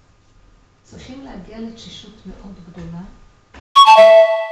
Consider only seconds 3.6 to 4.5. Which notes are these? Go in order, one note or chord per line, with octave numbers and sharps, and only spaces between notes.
C#6
A5
E5